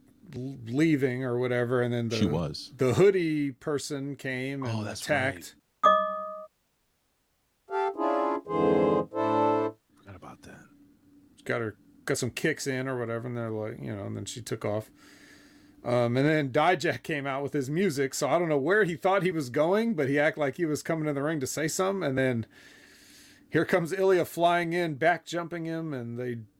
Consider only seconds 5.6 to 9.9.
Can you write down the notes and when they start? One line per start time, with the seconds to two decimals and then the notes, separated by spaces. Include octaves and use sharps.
5.84 D#5 D6 D#6
7.70 G4 A4 F5
7.96 C#4 D4 E4 F4 G#4
8.47 F2 G#2 D3 E3 G#4 C5
9.14 A2 D4 E4 A4 C5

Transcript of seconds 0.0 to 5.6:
leaving or whatever, and then the She was. the hoodie person came and Oh, that's attacked.